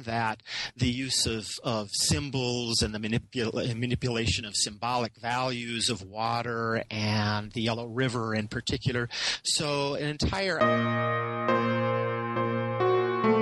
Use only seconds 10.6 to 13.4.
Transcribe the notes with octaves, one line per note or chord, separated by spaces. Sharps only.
A#2 D#5
A#2 C5
A#2 C5
F#4
A#2 A3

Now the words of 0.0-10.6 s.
that the use of, of symbols and the manipula- manipulation of symbolic values of water and the Yellow River in particular. So, an entire,